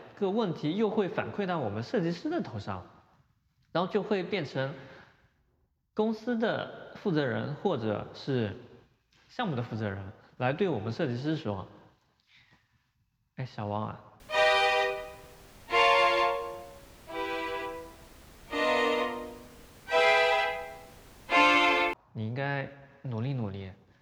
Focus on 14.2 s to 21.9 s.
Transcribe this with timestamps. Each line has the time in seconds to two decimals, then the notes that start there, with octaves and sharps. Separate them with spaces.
14.31 G4 B4 D#5
15.70 F4 A#4 C#5 F5 A5
17.10 E4 G4 B4
18.50 B3 D4 F4 A#4 D#5
19.88 G#4 B4 E5 G5
21.28 D4 F4 A4 C5